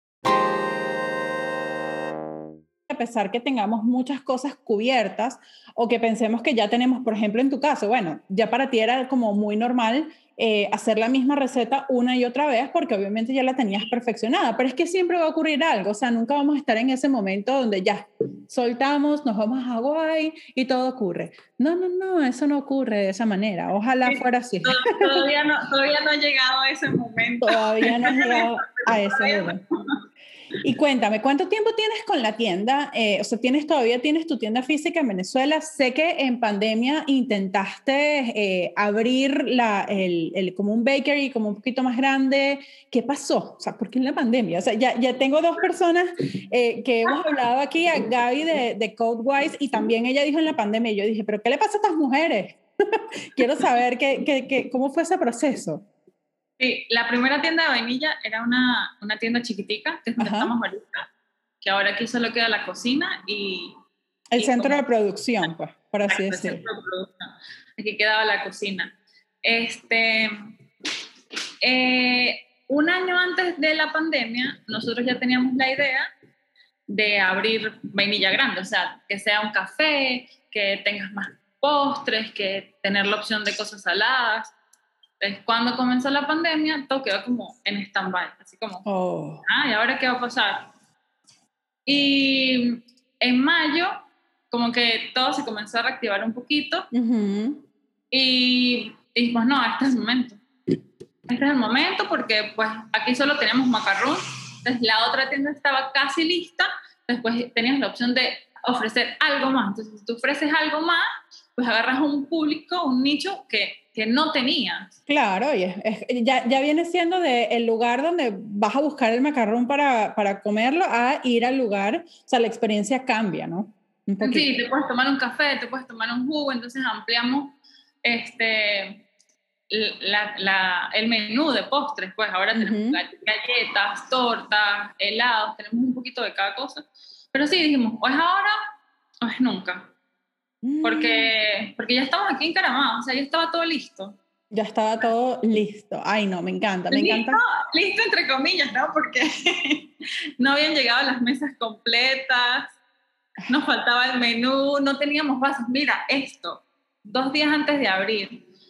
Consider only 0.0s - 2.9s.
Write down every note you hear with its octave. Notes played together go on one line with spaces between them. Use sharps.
D#2 F3 G#3 G4 C5 G5 A#5 C6